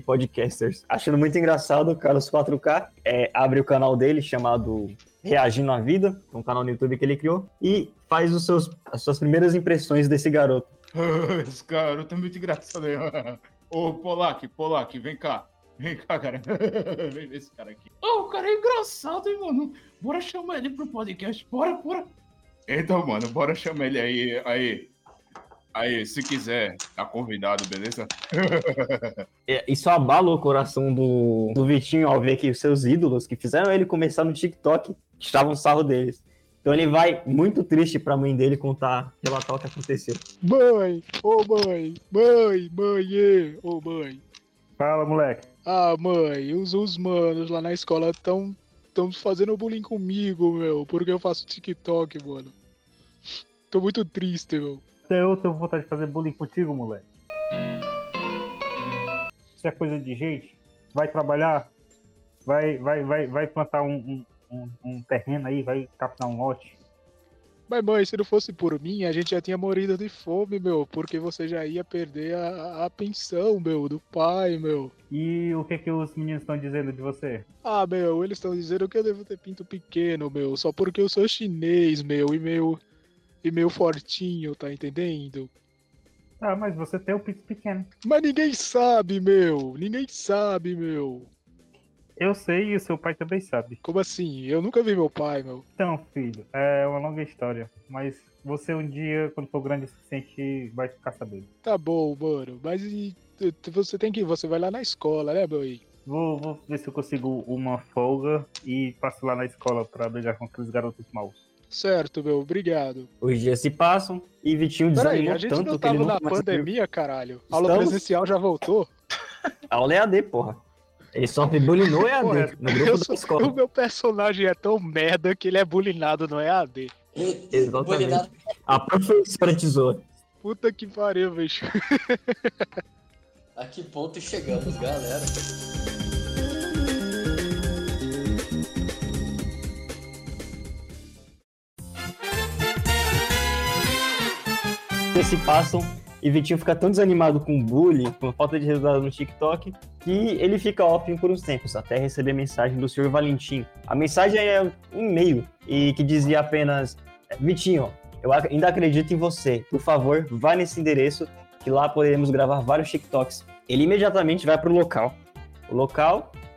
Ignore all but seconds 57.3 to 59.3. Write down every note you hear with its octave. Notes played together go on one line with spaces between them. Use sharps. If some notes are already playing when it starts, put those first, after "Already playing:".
Already playing: D#5
C#3 F#3 A#3 C#4 E4
D5
F3 G#3 C4 F4 C5
A#4
B4
C#5
B4
B2 G3 C4 C5
B4
E5